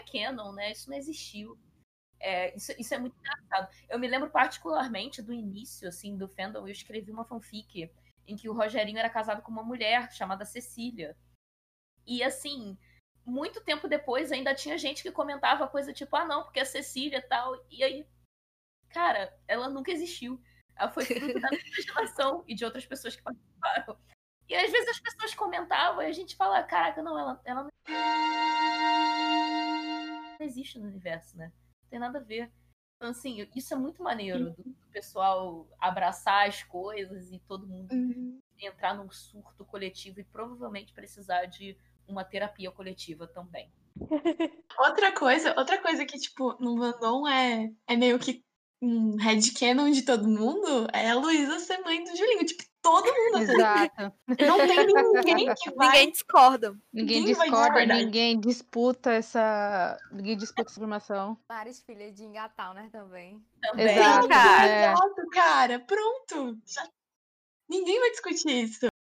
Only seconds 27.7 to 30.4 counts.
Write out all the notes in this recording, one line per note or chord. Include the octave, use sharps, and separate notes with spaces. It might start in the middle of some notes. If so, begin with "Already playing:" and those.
D#4 F5 A#5 F6